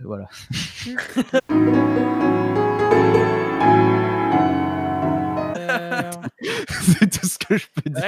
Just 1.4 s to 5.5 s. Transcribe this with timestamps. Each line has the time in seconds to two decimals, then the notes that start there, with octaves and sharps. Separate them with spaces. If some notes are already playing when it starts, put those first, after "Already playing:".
1.49 A1 A2 F#3 D#4
1.67 B3
1.74 C#4
1.96 B3
2.20 A1 A2 F#3 C#4
2.55 G#4
2.79 G#4
2.91 A1 A2 F#3 A4
3.14 A4
3.60 A1 A2 F#3 G#5
4.31 F#1 F#2 D#3 F#5
5.02 F#1 F#2 D#3 E5
5.37 D#5